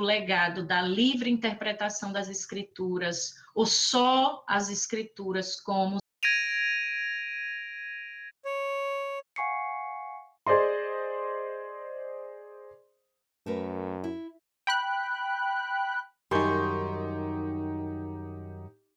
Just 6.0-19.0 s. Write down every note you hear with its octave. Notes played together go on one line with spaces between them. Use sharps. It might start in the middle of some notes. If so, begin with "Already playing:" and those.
G#6 A#6 D7 D#7 F7
C#5
F5 F#5 G#5 C#6 C7 C#7
G#4 C5 D5 D#5 C6
F#2 A3 A#4 B4
E4
G5 B5 F#6
F#2 D#3 G3 D#4 G4 C6 C#6 G6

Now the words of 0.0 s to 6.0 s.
legado da livre interpretação das escrituras, ou só as escrituras como